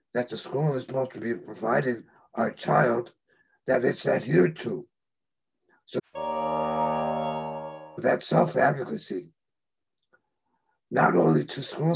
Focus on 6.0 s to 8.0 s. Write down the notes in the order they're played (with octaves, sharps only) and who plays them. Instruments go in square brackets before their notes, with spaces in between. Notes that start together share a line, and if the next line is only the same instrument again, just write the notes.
[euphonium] D#2 [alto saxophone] C#5 [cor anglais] D5 [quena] A#5